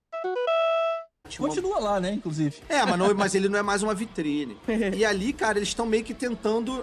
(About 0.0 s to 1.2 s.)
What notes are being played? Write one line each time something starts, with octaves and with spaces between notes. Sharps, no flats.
E5
F#4
B4
E5